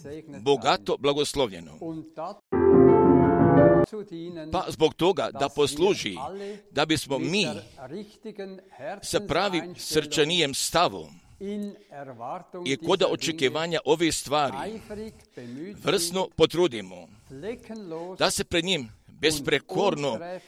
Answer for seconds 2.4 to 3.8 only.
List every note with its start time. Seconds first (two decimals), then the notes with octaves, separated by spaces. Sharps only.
2.52 F2 G4
2.70 C#3 F3
2.87 F2 A4
3.05 C#3 F3
3.22 C#2
3.39 C#3 E3
3.57 C#2 D5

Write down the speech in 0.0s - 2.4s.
bogato blagoslovljeno.